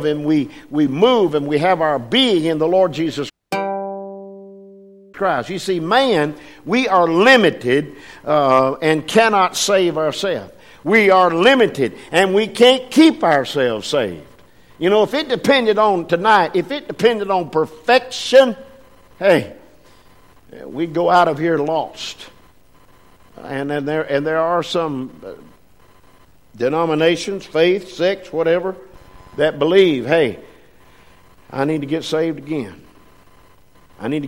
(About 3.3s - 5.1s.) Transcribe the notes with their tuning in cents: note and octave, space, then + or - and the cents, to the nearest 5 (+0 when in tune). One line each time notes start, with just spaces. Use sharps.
G3 +0 G5 -10